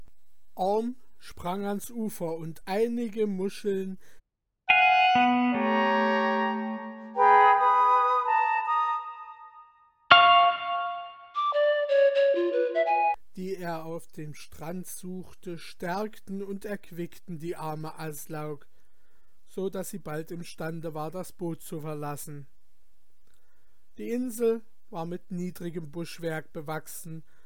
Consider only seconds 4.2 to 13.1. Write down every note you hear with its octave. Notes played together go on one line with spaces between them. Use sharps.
F5 F#5 G#5
B3
A3 G4 C#5 A#5
G#4 B4 G5 A#5
B4 D#6
A5 A#5
A#5 D#6
F5 C#6 F6
D6
D5
C#5
C#5
F4
B4
E5
G#5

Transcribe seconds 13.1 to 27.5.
die er auf dem Strand suchte, stärkten und erquickten die arme Aslaug, so dass sie bald imstande war, das Boot zu verlassen. Die Insel war mit niedrigem Buschwerk bewachsen